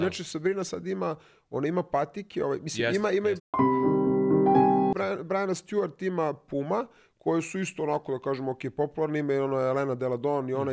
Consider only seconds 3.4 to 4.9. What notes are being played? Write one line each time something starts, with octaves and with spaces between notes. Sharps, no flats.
C6
C3 B5
D#3 G3
C3
D#3 G3
G5
C3 G#5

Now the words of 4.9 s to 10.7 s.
i Brian, Briana Stewart, ima Puma, koje su isto onako, da kažemo, ok, popularni, ima i ono Elena Deladon i ona